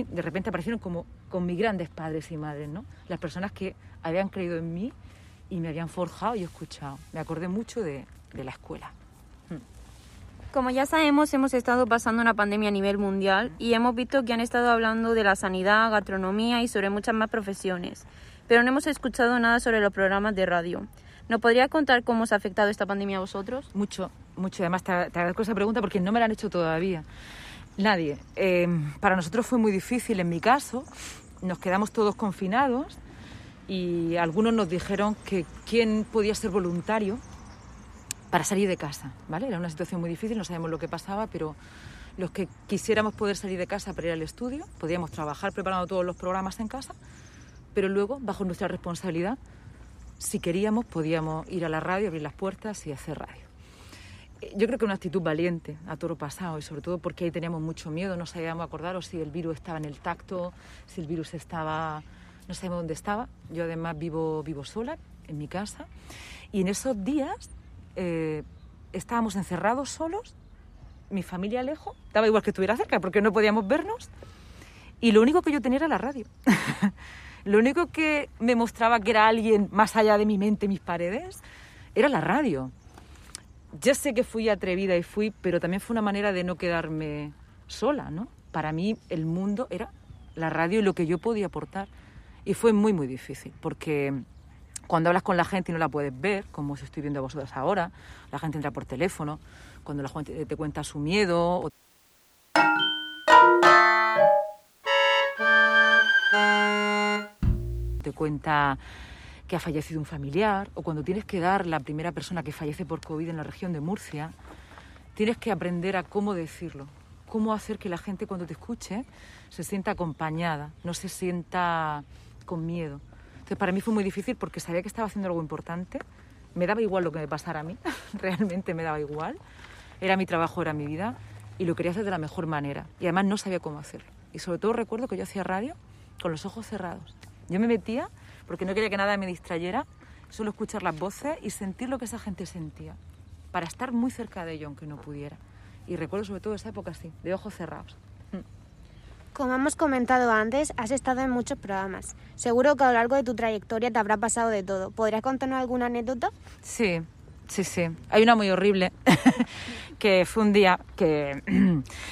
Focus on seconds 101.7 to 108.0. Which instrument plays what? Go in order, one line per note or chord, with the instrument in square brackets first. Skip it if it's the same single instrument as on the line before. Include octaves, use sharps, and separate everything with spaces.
[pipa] D#4 [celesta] G#5 F6 E7
[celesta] F#6 G7
[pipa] A#4 B4 D#5
[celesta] F4
[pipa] A3 F4 D#5 [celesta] D#6 E6 A6
[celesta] D5 D#5 G#5
[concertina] A4 A#5 B5 [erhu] C#5
[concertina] A3 D5 [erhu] G6
[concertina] G#3 G#4 F6
[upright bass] A#1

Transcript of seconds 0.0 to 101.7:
de repente aparecieron como con mis grandes padres y madres, ¿no? Las personas que habían creído en mí y me habían forjado y escuchado. Me acordé mucho de, de la escuela. Como ya sabemos, hemos estado pasando una pandemia a nivel mundial y hemos visto que han estado hablando de la sanidad, gastronomía y sobre muchas más profesiones, pero no hemos escuchado nada sobre los programas de radio. ¿Nos podría contar cómo os ha afectado esta pandemia a vosotros? Mucho, mucho. Además, te, te agradezco esa pregunta porque no me la han hecho todavía. Nadie. Eh, para nosotros fue muy difícil en mi caso. Nos quedamos todos confinados y algunos nos dijeron que quién podía ser voluntario para salir de casa, ¿vale? Era una situación muy difícil, no sabemos lo que pasaba, pero los que quisiéramos poder salir de casa para ir al estudio, podíamos trabajar preparando todos los programas en casa, pero luego, bajo nuestra responsabilidad, si queríamos, podíamos ir a la radio, abrir las puertas y hacer radio. Yo creo que una actitud valiente a toro pasado y sobre todo porque ahí teníamos mucho miedo, no sabíamos acordaros si el virus estaba en el tacto, si el virus estaba, no sabíamos dónde estaba. Yo además vivo, vivo sola en mi casa y en esos días eh, estábamos encerrados solos, mi familia lejos, daba igual que estuviera cerca porque no podíamos vernos y lo único que yo tenía era la radio. lo único que me mostraba que era alguien más allá de mi mente, mis paredes, era la radio. Ya sé que fui atrevida y fui, pero también fue una manera de no quedarme sola, ¿no? Para mí el mundo era la radio y lo que yo podía aportar. Y fue muy, muy difícil, porque cuando hablas con la gente y no la puedes ver, como os estoy viendo a vosotros ahora, la gente entra por teléfono, cuando la gente te cuenta su miedo o